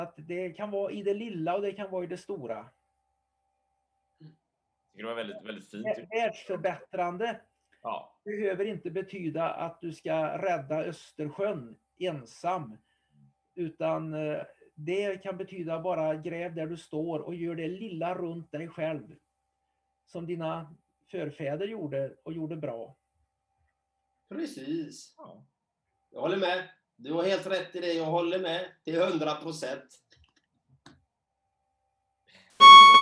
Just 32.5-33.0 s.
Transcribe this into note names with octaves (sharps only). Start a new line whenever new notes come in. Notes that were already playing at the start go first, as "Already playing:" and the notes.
C#6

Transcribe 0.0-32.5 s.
att det kan vara i det lilla och det kan vara i det stora. Det var väldigt, väldigt fint. Världsförbättrande Ja. behöver inte betyda att du ska rädda Östersjön ensam. Utan eh, det kan betyda bara gräv där du står och gör det lilla runt dig själv. Som dina förfäder gjorde och gjorde bra. Precis. Ja. Jag håller med. Du har helt rätt i det. Jag håller med till 100 procent.